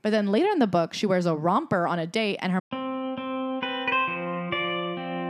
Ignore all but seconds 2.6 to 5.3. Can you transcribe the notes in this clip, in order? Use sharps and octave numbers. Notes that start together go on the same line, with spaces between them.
C4
C4
C4 B4
B4
C5
F3
F3 D5
C4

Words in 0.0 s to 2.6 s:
But then later in the book, she wears a romper on a date and her